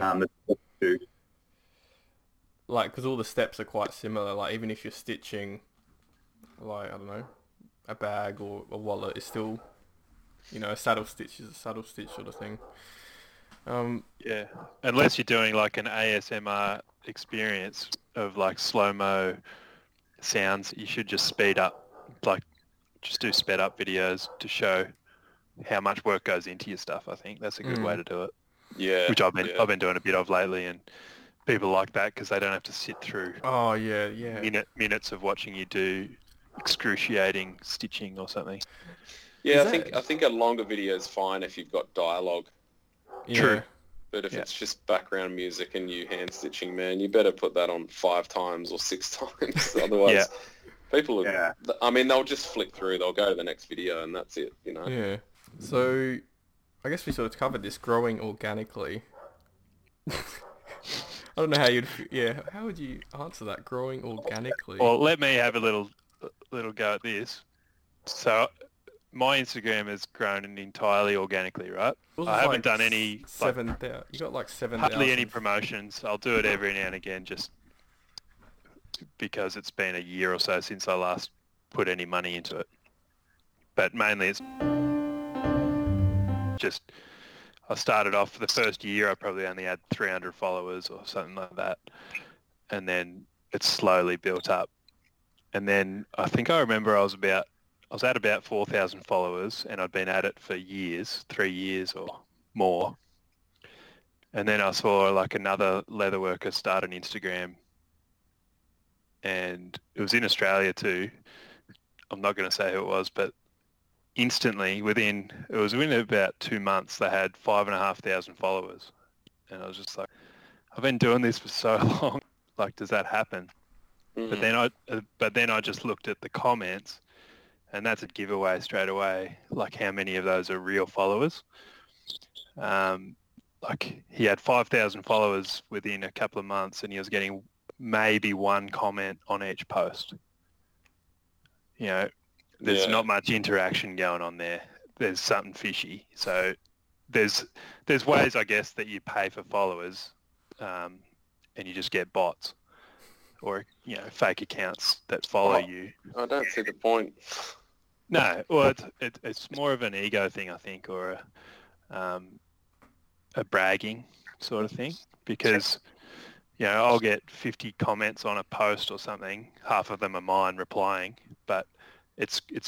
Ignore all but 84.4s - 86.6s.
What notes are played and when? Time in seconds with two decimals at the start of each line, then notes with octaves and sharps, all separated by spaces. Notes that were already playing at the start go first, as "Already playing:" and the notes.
Already playing: C4
84.60 C3 D4
85.35 C4
85.44 B2 D4
85.54 C3
85.63 B2
85.86 G2
85.98 F#2
86.11 G2
86.28 C4